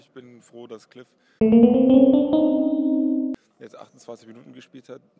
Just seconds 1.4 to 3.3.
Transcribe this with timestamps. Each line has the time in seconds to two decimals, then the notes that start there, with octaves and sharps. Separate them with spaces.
1.41 A3
1.52 A#3
1.63 B3
1.74 C4
1.90 C4
1.94 C#4
2.13 D4
2.33 D#4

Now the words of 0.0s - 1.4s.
Ich bin froh, dass Cliff